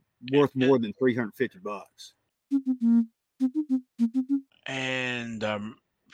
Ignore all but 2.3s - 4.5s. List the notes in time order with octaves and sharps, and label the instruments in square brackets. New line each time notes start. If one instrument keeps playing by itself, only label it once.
[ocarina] C#4
C4
A#3
C4
D#4
C4
A#3
C4
C#4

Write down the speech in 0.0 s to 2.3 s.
worth more than three hundred fifty bucks.